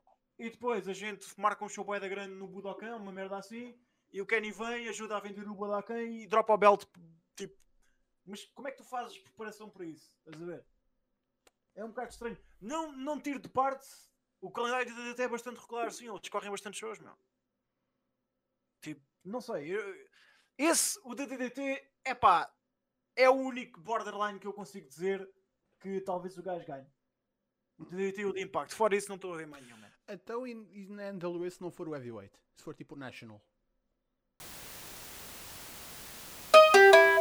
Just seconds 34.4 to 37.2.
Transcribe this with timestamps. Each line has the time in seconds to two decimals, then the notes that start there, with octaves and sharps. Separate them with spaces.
36.54 D#5
36.74 G4
36.93 E4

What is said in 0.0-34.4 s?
e depois a gente marca um show da grande no Budokan, uma merda assim, e o Kenny vem, ajuda a vender o Budokan e dropa o belt, tipo, mas como é que tu fazes preparação para isso? Estás a ver? É um bocado estranho. Não, não tiro de parte. O calendário de DDT é bastante regular, sim. Eles correm bastante shows, meu. Tipo, não sei. Eu, esse, o DDT, é pá, é o único borderline que eu consigo dizer que talvez o gajo ganhe. O DDT e o de Impact. Fora isso, não estou a ver mais nenhum, Então, e na NWA se não for o Heavyweight? Se for tipo National?